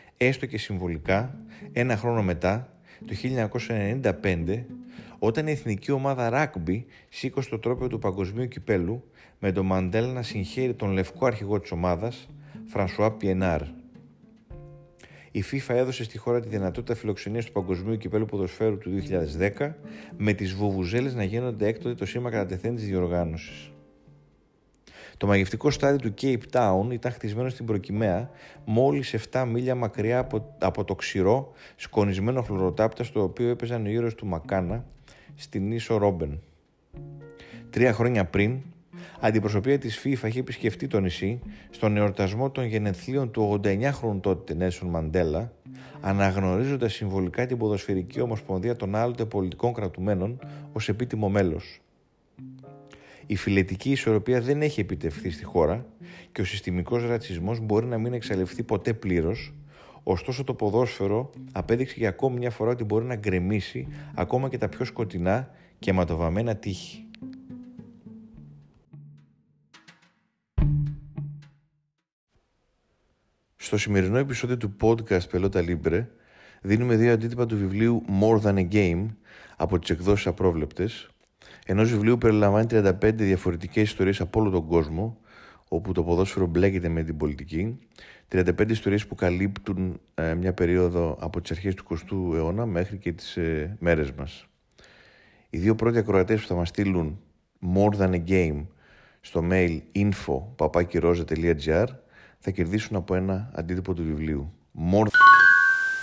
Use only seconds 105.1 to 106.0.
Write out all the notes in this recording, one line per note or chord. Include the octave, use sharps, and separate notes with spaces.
F#6
C#6
F#6
G#6
G6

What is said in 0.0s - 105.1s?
έστω και συμβολικά ένα χρόνο μετά το 1995 όταν η εθνική ομάδα ράκμπι σήκωσε το τρόπο του παγκοσμίου κυπέλου με τον Μαντέλ να συγχαίρει τον λευκό αρχηγό της ομάδας, Φρανσουά Πιενάρ. Η FIFA έδωσε στη χώρα τη δυνατότητα φιλοξενίας του Παγκοσμίου Κυπέλου Ποδοσφαίρου του 2010 με τις βουβουζέλες να γίνονται έκτοτε το σήμα κατά τεθέν της διοργάνωσης. Το μαγευτικό στάδιο του Cape Town ήταν χτισμένο στην προκυμαία μόλις 7 μίλια μακριά από, από το ξηρό σκονισμένο χλωροτάπτα στο οποίο έπαιζαν οι ήρωες του Μακάνα στην ίσο Ρόμπεν. Τρία χρόνια πριν, αντιπροσωπεία της FIFA είχε επισκεφτεί το νησί στον εορτασμό των γενεθλίων του 89χρονου τότε Νέσον Μαντέλα, αναγνωρίζοντας συμβολικά την ποδοσφαιρική ομοσπονδία των άλλων πολιτικών κρατουμένων ως επίτιμο μέλος. Η φιλετική ισορροπία δεν έχει επιτευχθεί στη χώρα και ο συστημικός ρατσισμός μπορεί να μην εξαλειφθεί ποτέ πλήρως, ωστόσο το ποδόσφαιρο απέδειξε για ακόμη μια φορά ότι μπορεί να γκρεμίσει ακόμα και τα πιο σκοτεινά και αιματοβαμμένα τείχη. Στο σημερινό επεισόδιο του podcast Pelota Libre δίνουμε δύο αντίτυπα του βιβλίου More Than a Game από τις εκδόσεις απρόβλεπτες Ενό βιβλίου περιλαμβάνει 35 διαφορετικές ιστορίες από όλο τον κόσμο, όπου το ποδόσφαιρο μπλέκεται με την πολιτική. 35 ιστορίες που καλύπτουν ε, μια περίοδο από τις αρχές του 20ου αιώνα μέχρι και τις ε, μέρες μας. Οι δύο πρώτοι ακροατές που θα μας στείλουν more than a game στο mail info.papakiroza.gr θα κερδίσουν από ένα αντίτυπο του βιβλίου. More